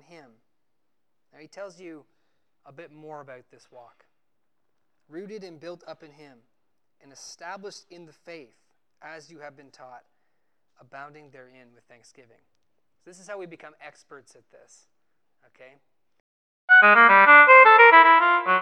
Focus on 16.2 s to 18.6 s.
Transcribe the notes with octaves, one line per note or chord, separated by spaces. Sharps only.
F#5
G#3
A#3
G3
D4
C5
A4
A#4
E4
E4
F4
F#3